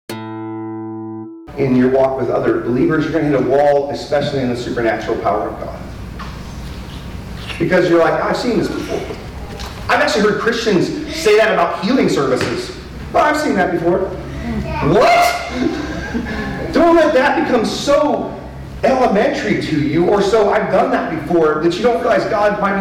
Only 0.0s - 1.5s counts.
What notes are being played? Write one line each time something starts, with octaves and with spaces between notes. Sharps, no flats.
A2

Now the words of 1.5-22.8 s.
in your walk with other believers, you're going to hit a wall, especially in the supernatural power of God. Because you're like, I've seen this before. I've actually heard Christians say that about healing services. Well, I've seen that before. What? Don't let that become so elementary to you or so I've done that before that you don't realize God might